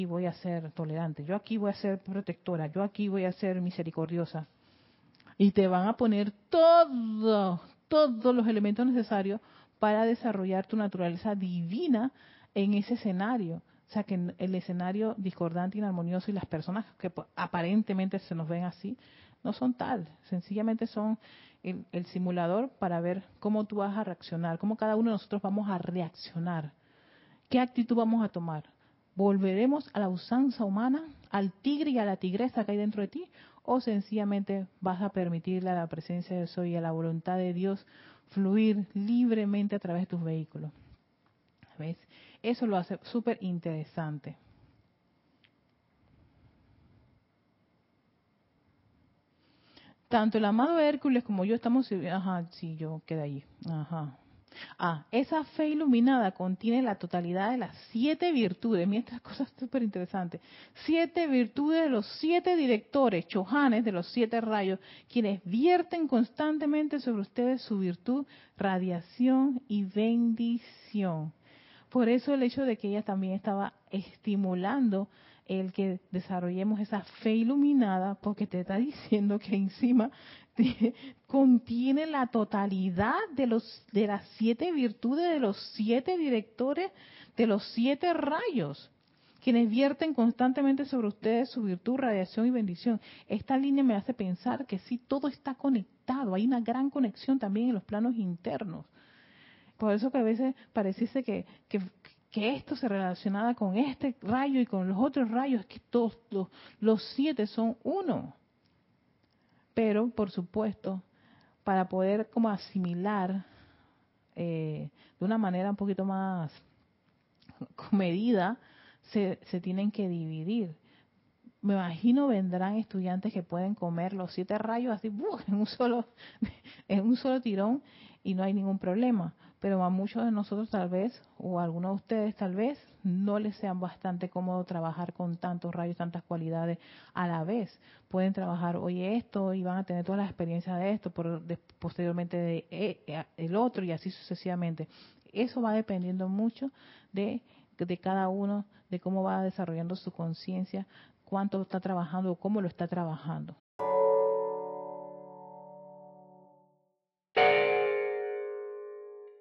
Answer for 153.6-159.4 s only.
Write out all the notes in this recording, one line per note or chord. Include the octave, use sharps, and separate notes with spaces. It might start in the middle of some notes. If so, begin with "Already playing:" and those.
D3 F#3 B5
G#4 A#4 C5 D5 F#5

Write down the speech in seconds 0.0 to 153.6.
voy a ser tolerante, yo aquí voy a ser protectora, yo aquí voy a ser misericordiosa. Y te van a poner todos, todos los elementos necesarios para desarrollar tu naturaleza divina en ese escenario. O sea, que el escenario discordante, inarmonioso y las personas que aparentemente se nos ven así, no son tal, sencillamente son el, simulador para ver cómo tú vas a reaccionar, cómo cada uno de nosotros vamos a reaccionar, qué actitud vamos a tomar. ¿Volveremos a la usanza humana, al tigre y a la tigresa que hay dentro de ti? ¿O sencillamente vas a permitirle a la presencia de Soy y a la voluntad de Dios fluir libremente a través de tus vehículos? ¿Ves? Eso lo hace súper interesante. Tanto el amado Hércules como yo estamos, ajá, sí, yo quedé ahí, ajá. Ah, esa fe iluminada contiene la totalidad de las siete virtudes. Mira estas cosas súper interesantes. Siete virtudes de los siete directores, chojanes de los siete rayos, quienes vierten constantemente sobre ustedes su virtud, radiación y bendición. Por eso el hecho de que ella también estaba estimulando el que desarrollemos esa fe iluminada, porque te está diciendo que encima contiene la totalidad de los de las siete virtudes de los siete directores de los siete rayos quienes vierten constantemente sobre ustedes su virtud, radiación y bendición. Esta línea me hace pensar que sí, todo está conectado, hay una gran conexión también en los planos internos. Por eso que a veces pareciese que, que, esto se relacionaba con este rayo y con los otros rayos, que todos los, siete son uno. Pero, por supuesto, para poder como asimilar eh, de una manera un poquito más medida, se, se tienen que dividir. Me imagino vendrán estudiantes que pueden comer los siete rayos así en un solo en un solo tirón y no hay ningún problema. Pero a muchos de nosotros tal vez, o a algunos de ustedes tal vez, no les sea bastante cómodo trabajar con tantos rayos, tantas cualidades a la vez. Pueden trabajar hoy esto y van a tener todas las experiencias de esto, por, posteriormente de, eh, el otro y así sucesivamente. Eso va dependiendo mucho de de cada uno, de cómo va desarrollando su conciencia, cuánto está trabajando o cómo lo está trabajando.